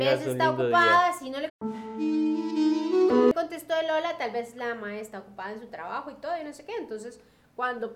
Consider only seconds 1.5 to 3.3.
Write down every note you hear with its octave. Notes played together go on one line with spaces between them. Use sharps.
A3
D#4
E4
D#4
E4
F#4
B3 G#4 B4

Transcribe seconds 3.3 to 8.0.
contestó el hola, tal vez la mamá está ocupada en su trabajo y todo, y no sé qué. Entonces, cuando